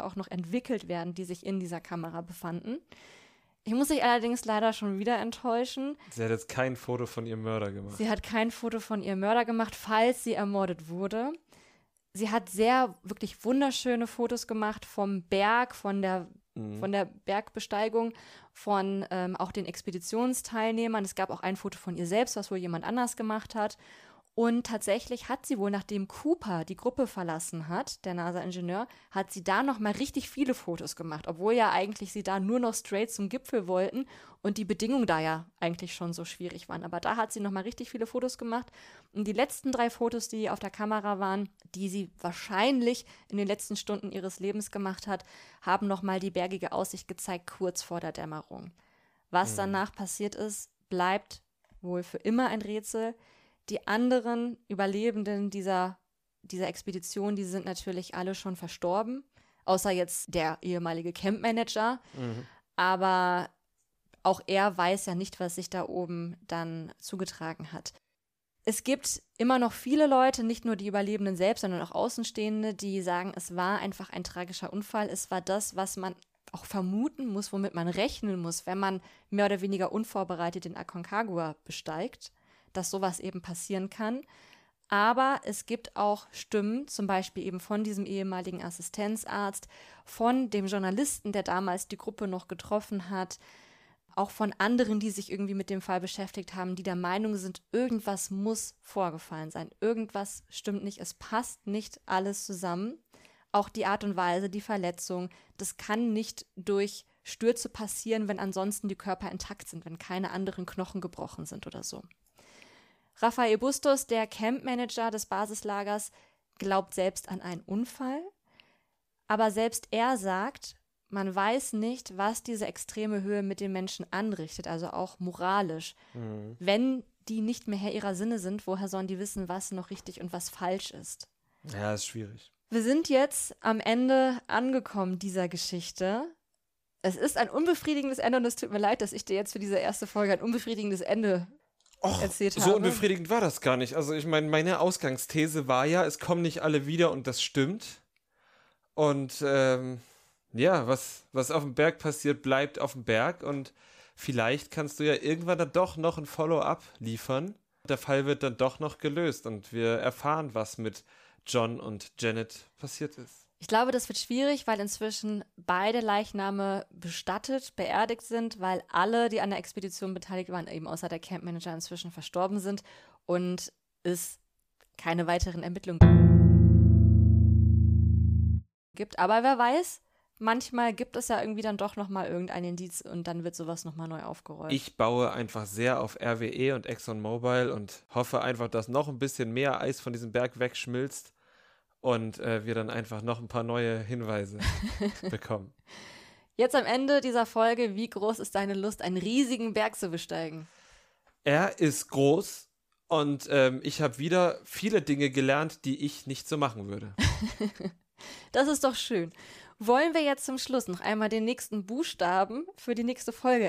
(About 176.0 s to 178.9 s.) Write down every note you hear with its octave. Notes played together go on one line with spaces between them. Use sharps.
E2 A2 E3 F3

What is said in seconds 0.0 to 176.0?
auch noch entwickelt werden, die sich in dieser Kamera befanden. Ich muss dich allerdings leider schon wieder enttäuschen. Sie hat jetzt kein Foto von ihrem Mörder gemacht. Sie hat kein Foto von ihrem Mörder gemacht, falls sie ermordet wurde. Sie hat sehr, wirklich wunderschöne Fotos gemacht vom Berg, von der, mhm. von der Bergbesteigung, von ähm, auch den Expeditionsteilnehmern. Es gab auch ein Foto von ihr selbst, was wohl jemand anders gemacht hat. Und tatsächlich hat sie wohl, nachdem Cooper die Gruppe verlassen hat, der NASA-Ingenieur, hat sie da noch mal richtig viele Fotos gemacht, obwohl ja eigentlich sie da nur noch straight zum Gipfel wollten und die Bedingungen da ja eigentlich schon so schwierig waren. Aber da hat sie noch mal richtig viele Fotos gemacht. Und die letzten drei Fotos, die auf der Kamera waren, die sie wahrscheinlich in den letzten Stunden ihres Lebens gemacht hat, haben noch mal die bergige Aussicht gezeigt, kurz vor der Dämmerung. Was mhm. danach passiert ist, bleibt wohl für immer ein Rätsel. Die anderen Überlebenden dieser, dieser Expedition, die sind natürlich alle schon verstorben, außer jetzt der ehemalige Campmanager. Mhm. Aber auch er weiß ja nicht, was sich da oben dann zugetragen hat. Es gibt immer noch viele Leute, nicht nur die Überlebenden selbst, sondern auch Außenstehende, die sagen, es war einfach ein tragischer Unfall. Es war das, was man auch vermuten muss, womit man rechnen muss, wenn man mehr oder weniger unvorbereitet den Aconcagua besteigt dass sowas eben passieren kann. Aber es gibt auch Stimmen, zum Beispiel eben von diesem ehemaligen Assistenzarzt, von dem Journalisten, der damals die Gruppe noch getroffen hat, auch von anderen, die sich irgendwie mit dem Fall beschäftigt haben, die der Meinung sind, irgendwas muss vorgefallen sein, irgendwas stimmt nicht, es passt nicht alles zusammen. Auch die Art und Weise, die Verletzung, das kann nicht durch Stürze passieren, wenn ansonsten die Körper intakt sind, wenn keine anderen Knochen gebrochen sind oder so. Rafael Bustos, der Campmanager des Basislagers, glaubt selbst an einen Unfall. Aber selbst er sagt, man weiß nicht, was diese extreme Höhe mit den Menschen anrichtet, also auch moralisch. Mhm. Wenn die nicht mehr Herr ihrer Sinne sind, woher sollen die wissen, was noch richtig und was falsch ist? Ja, ist schwierig. Wir sind jetzt am Ende angekommen dieser Geschichte. Es ist ein unbefriedigendes Ende und es tut mir leid, dass ich dir jetzt für diese erste Folge ein unbefriedigendes Ende Och, erzählt habe. So unbefriedigend war das gar nicht. Also ich meine, meine Ausgangsthese war ja, es kommen nicht alle wieder und das stimmt. Und ähm, ja, was, was auf dem Berg passiert, bleibt auf dem Berg und vielleicht kannst du ja irgendwann dann doch noch ein Follow-up liefern. Der Fall wird dann doch noch gelöst und wir erfahren, was mit John und Janet passiert ist. Ich glaube, das wird schwierig, weil inzwischen beide Leichname bestattet, beerdigt sind, weil alle, die an der Expedition beteiligt waren, eben außer der Campmanager inzwischen verstorben sind und es keine weiteren Ermittlungen